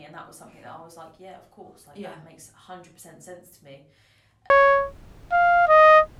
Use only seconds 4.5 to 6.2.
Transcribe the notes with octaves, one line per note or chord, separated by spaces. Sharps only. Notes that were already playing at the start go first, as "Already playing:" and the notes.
Already playing: C#5
F5
D#5